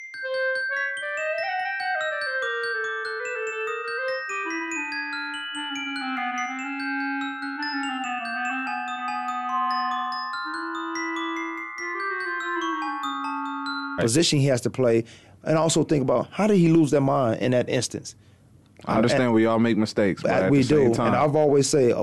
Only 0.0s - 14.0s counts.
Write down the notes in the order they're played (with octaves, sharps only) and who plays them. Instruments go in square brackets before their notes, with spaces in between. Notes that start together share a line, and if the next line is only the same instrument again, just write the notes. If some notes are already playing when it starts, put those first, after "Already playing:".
Already playing: [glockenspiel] C7
G6
[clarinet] C5
[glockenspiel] G6
G6
[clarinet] C#5
[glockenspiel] B6
G7
[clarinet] D5
[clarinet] D#5 [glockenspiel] E7
[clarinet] E5 [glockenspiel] A#6
[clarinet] G5
F#5
[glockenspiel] A#6
[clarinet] G5
[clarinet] F#5 [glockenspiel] G6
[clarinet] D#5
[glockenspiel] E6
[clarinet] D5
[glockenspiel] G6
[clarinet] C5
[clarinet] A#4 [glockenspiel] D6
[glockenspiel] G6
[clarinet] A4
[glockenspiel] D6
[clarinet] A4 [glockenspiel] F#6
[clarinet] B4
[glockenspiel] E7
[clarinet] A4
[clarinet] A4 [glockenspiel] E7
[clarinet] A#4 [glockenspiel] D#6
[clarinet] A#4 [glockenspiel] G6
[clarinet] C5
[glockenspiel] A#6
[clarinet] G4 [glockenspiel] D#7
[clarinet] E4
[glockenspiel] B6
[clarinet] E4
[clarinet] D4 [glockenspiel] D#7
[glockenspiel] G#6
F6
F#7
[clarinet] D4 [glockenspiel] F#7
[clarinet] C#4
[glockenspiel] D7
[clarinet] C#4
[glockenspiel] F#6
[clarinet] C4
[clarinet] B3 [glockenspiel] C7
[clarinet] B3
[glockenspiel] C7
[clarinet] C4
[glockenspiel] E7
[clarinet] C#4
[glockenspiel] G6
G6
E6
[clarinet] C#4 [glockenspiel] F#6
[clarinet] D4 [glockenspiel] A6
[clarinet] C#4
[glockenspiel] F7
[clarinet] C4
C4
[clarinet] B3 [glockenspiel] E7
[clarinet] A#3
[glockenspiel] G6
[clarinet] B3
[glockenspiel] E7
[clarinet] C4
[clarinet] B3 [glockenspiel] G#5
[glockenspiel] D#6
[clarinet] B3
[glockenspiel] G#5
D#6
C6
A6
D6
A6
F6
[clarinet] D#4
[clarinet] E4 [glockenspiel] F#6
[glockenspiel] D#6
B6
D6
C7
C7
[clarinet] F4 [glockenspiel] B6
[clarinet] G4
[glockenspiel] G6
[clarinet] F#4
[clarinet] F4 [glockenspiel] G6
[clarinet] F4 [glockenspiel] E6
[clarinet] E4
[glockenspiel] C#6
[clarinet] D#4
[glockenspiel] G#5
[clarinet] D4
[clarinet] C#4 [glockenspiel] D#6
[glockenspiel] A5
D#6
F6